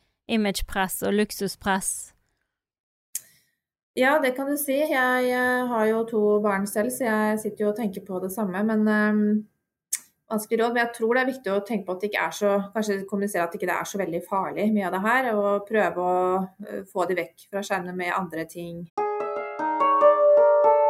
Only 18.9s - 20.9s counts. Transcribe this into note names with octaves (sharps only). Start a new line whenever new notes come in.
G#4
E5
F5
D#4
C#5
D5
A#4
A4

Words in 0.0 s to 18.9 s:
imagepress og luksuspress? Ja, det kan du si. Jeg, jeg har jo to barn selv, så jeg sitter jo og tenker på det samme. Men um, vanskelig råd. Men jeg tror det er viktig å tenke på at det ikke er så Kanskje kommunisere at det ikke er så veldig farlig mye av det her. Og prøve å uh, få de vekk fra skjermene med andre ting.